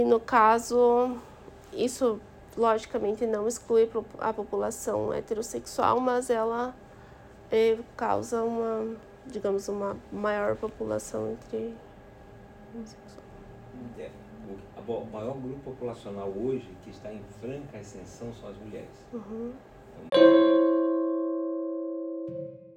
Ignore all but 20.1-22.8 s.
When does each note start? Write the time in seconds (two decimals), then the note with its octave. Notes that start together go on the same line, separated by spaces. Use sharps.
20.12 E4 C5 C#5